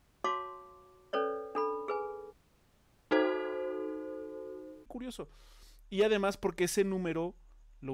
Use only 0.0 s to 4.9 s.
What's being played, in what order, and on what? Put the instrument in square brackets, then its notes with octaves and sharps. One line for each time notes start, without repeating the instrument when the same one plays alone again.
[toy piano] F#4 C#5 F5 A5 C6 D6
C#4 A4 B4 C#5 D5
D4 A4 B5
G#4 B4 G#5
[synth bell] D#4 F#4 A4 C5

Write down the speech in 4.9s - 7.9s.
curioso. Y además, porque ese número lo